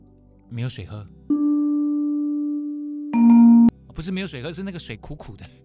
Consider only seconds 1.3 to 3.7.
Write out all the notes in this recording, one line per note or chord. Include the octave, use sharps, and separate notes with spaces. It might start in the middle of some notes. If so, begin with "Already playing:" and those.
Already playing: D4
A#3
A#3